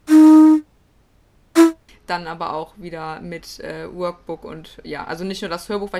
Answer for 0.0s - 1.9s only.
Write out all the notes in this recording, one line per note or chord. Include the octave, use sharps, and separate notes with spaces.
D#4
E4